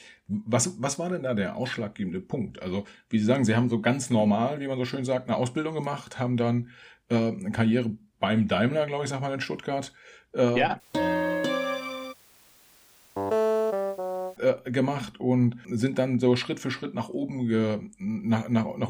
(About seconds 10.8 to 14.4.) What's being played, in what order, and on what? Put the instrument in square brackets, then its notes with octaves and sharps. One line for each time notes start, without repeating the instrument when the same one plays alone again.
[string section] F2 C5 [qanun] D#4 [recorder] C#5
[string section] C4 D6 [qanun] D5
[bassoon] G2
A3
G3
F#3